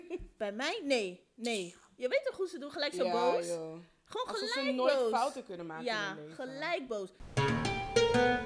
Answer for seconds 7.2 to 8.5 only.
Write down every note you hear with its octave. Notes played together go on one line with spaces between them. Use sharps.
C#3
D#2
G4
A#4
B3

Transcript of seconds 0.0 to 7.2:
bij mij? Nee, nee. Je weet toch hoe ze doen, gelijk zo ja, boos? joh. Gewoon Alsof gelijk ze nooit boos. fouten kunnen maken Ja, gelijk boos.